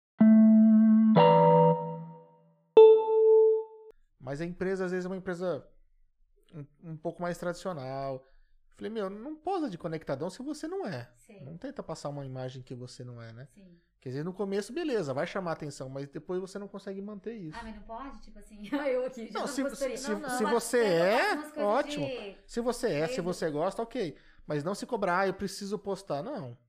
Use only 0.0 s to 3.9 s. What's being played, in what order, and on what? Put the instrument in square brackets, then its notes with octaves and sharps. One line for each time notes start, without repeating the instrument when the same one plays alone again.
[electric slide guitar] A3
E3 B4 D5 G#5 A#5
[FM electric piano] A4